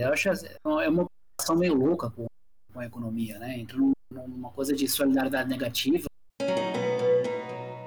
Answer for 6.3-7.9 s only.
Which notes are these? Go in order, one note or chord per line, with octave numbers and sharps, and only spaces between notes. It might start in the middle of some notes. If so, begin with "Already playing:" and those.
C#4
F#3
D#4
B2 B3
B2
B2 D#4
F#3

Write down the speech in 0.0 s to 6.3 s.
Eu acho é uma preocupação meio louca com, com a economia, né? Entra numa coisa de solidariedade negativa